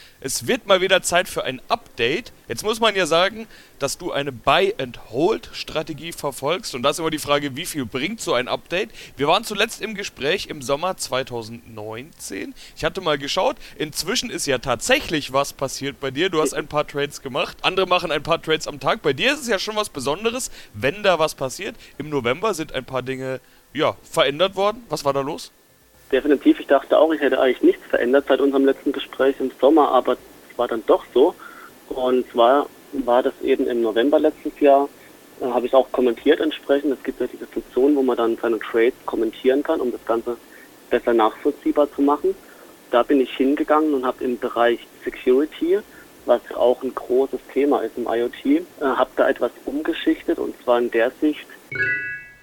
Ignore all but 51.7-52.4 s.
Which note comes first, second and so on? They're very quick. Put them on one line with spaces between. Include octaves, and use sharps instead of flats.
C#7 F#6 G#6 E7 B6